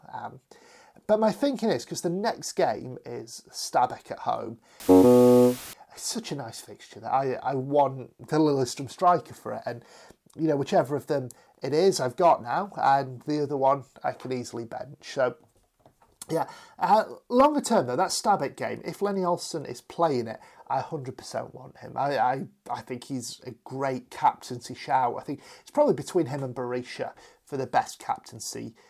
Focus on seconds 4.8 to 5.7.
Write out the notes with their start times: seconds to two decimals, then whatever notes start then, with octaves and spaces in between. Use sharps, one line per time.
4.88 F#2
5.03 B2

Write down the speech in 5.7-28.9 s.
It's such a nice fixture that I, I want the Lillestrøm striker for it, and you know whichever of them it is, I've got now, and the other one I can easily bench. So yeah, uh, longer term though, that Stabæk game, if Lehne Olsen is playing it, I 100% want him. I, I, I think he's a great captaincy shout. I think it's probably between him and Berisha for the best captaincy